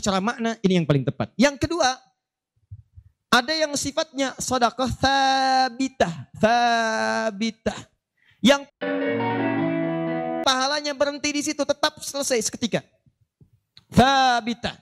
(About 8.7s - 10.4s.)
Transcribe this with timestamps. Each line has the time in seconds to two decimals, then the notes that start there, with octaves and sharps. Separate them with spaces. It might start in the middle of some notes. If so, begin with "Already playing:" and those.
8.82 C#4 B4 D5
9.01 A#4 C#5
9.07 A#2
9.19 F#4 A#4
9.30 C#4 F#4
9.39 E4 G4
9.57 E3 E4
9.83 B3
10.07 B3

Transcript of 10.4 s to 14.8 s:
pahalanya berhenti di situ tetap selesai seketika. Thabitah.